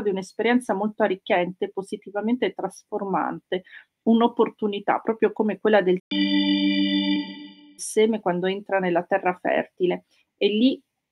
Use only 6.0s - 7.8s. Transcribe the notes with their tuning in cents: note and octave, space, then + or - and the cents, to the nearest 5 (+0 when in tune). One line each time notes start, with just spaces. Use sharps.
G3 +0 D4 +0